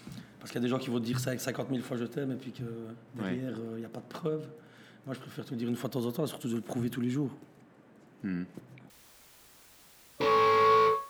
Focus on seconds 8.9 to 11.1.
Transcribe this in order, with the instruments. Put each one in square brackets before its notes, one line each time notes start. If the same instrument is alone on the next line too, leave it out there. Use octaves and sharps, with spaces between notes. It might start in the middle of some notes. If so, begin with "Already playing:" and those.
[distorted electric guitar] A4 B4 [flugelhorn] C#5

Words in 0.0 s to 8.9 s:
Parce qu'il y a des gens qui vont te dire ça avec 50 000 fois je t'aime, et puis que derrière, euh, il n'y a pas de preuve. Moi, je préfère te le dire une fois de temps en temps, et surtout de le prouver tous les jours. Mhm.